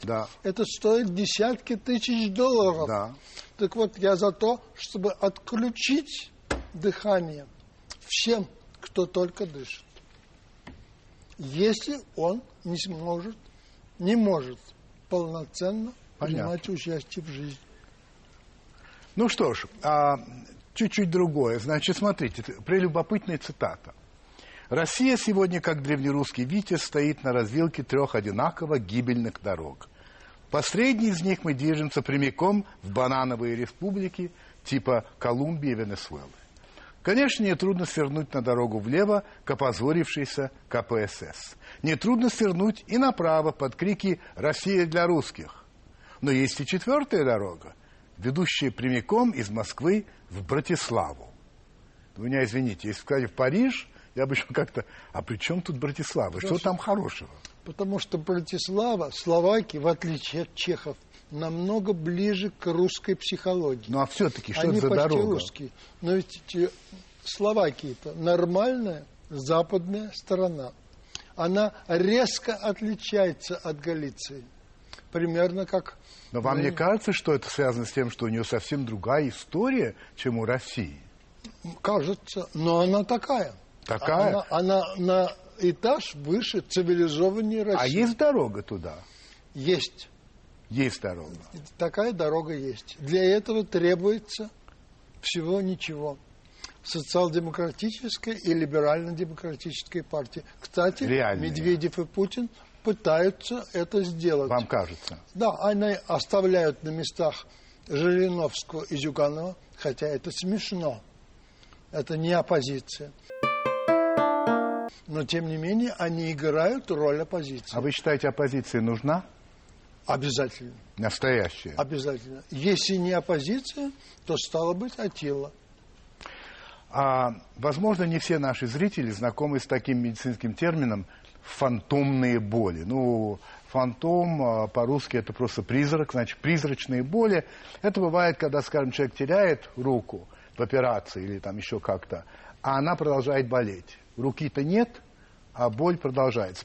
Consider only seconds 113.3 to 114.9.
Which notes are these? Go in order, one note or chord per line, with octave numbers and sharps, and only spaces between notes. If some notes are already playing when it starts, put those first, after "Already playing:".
Already playing: C5
D5
C5
E4
D4
A#3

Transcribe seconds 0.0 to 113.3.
да. Это стоит десятки тысяч долларов. Да. Так вот, я за то, чтобы отключить дыхание всем, кто только дышит. Если он не сможет, не может полноценно Понятно. принимать участие в жизни. Ну что ж, а, чуть-чуть другое. Значит, смотрите, прелюбопытная цитата. Россия сегодня, как древнерусский Витязь, стоит на развилке трех одинаково гибельных дорог. По средней из них мы движемся прямиком в банановые республики типа Колумбии и Венесуэлы. Конечно, нетрудно свернуть на дорогу влево к опозорившейся КПСС. Нетрудно свернуть и направо под крики «Россия для русских». Но есть и четвертая дорога, ведущая прямиком из Москвы в Братиславу. Вы меня извините, если сказать в Париж Я бы еще как-то... А при чем тут Братислава? Что там хорошего? Потому что Братислава, Словакия, в отличие от чехов, намного ближе к русской психологии. Ну а все-таки что Они это за почти дорога? русские. Но ведь те- Словакия это нормальная западная сторона. Она резко отличается от Галиции. Примерно как... Но вам Ну, не кажется, что это связано с тем, что у нее совсем другая история, чем у России? Кажется, но она такая. Такая? Она, она на этаж выше цивилизованнее России. А есть дорога туда? Есть. Есть дорога. Такая дорога есть. Для этого требуется всего ничего. Социал-демократическая и либерально-демократическая партии. Кстати, Реальные. Медведев и Путин пытаются это сделать. Вам кажется? Да, они оставляют на местах Жириновского и Зюганова, хотя это смешно. Это не оппозиция.